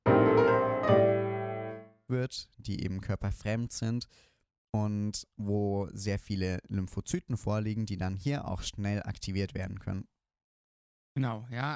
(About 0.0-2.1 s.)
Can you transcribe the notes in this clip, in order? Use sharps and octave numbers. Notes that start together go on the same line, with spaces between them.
A#1 A2 G3 C4 D#4 A#4
A4
A#4
C5
D#5
A2 G3 D5